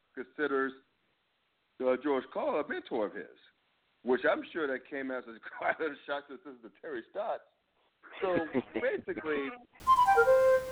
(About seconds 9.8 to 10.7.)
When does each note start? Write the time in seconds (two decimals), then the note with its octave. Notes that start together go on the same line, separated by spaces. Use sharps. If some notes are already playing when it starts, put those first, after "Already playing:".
9.87 C6
9.97 B5
10.07 G5
10.16 A#4
10.26 C5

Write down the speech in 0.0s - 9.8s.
considers uh, George Karl, a mentor of his, which I'm sure that came as a quite a shock to the Terry Stotts. So basically,